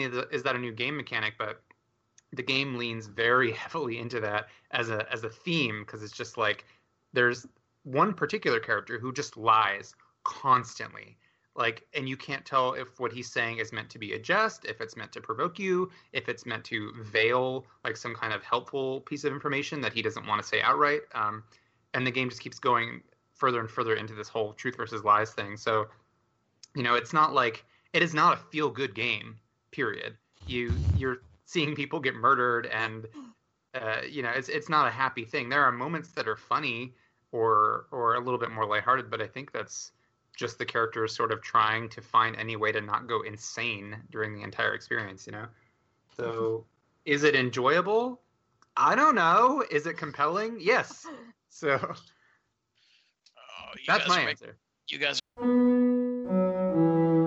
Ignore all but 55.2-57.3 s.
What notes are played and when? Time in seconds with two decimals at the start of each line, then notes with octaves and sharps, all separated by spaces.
55.39 B3
56.27 F#3
56.71 E3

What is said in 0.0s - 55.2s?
is that a new game mechanic, but the game leans very heavily into that as a as a theme because it's just like there's one particular character who just lies constantly. Like, and you can't tell if what he's saying is meant to be a jest, if it's meant to provoke you, if it's meant to veil like some kind of helpful piece of information that he doesn't want to say outright. Um, and the game just keeps going further and further into this whole truth versus lies thing. So, you know, it's not like it is not a feel good game. Period. You you're seeing people get murdered, and uh, you know, it's it's not a happy thing. There are moments that are funny or or a little bit more lighthearted, but I think that's just the characters sort of trying to find any way to not go insane during the entire experience. You know, so is it enjoyable? I don't know. Is it compelling? Yes. So Oh, you that's guys my are make- answer. you guys